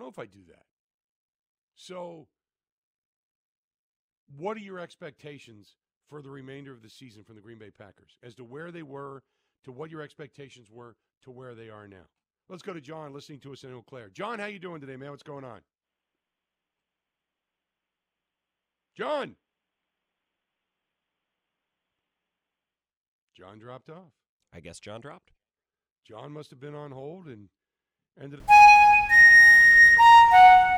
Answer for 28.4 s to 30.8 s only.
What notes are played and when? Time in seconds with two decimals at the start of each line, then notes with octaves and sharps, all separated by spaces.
28.49 G#5
29.10 A#6
29.98 A#5
30.32 F#5